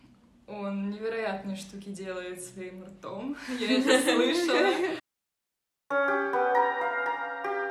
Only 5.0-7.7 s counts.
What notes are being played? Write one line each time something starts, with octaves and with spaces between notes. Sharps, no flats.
C#4
G4
B3
A#5
F5
A#5
G4